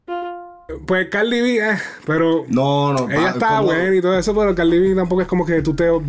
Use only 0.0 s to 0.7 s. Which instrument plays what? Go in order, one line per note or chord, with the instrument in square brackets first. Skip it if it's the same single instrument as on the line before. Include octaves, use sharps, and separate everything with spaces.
[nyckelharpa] F4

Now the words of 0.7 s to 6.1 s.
Pues Cardi B, eh, pero. No, no. Ella está buena y todo eso, pero Cardi B tampoco es como que tú te.